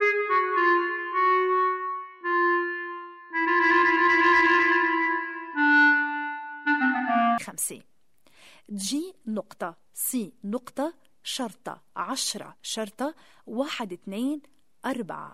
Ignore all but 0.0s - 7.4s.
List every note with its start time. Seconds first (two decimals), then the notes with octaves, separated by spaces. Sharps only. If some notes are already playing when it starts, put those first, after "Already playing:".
0.01 G#4
0.30 F#4
0.56 F4
1.13 F#4
2.24 F4
3.34 E4
3.47 F4
3.60 E4
3.71 F4
3.84 E4
3.97 F4
4.09 E4
4.22 F4
4.34 E4
4.47 F4
4.59 E4
4.72 F4
4.84 E4
5.56 D4
6.67 D4
6.81 C4
6.95 B3
7.08 A#3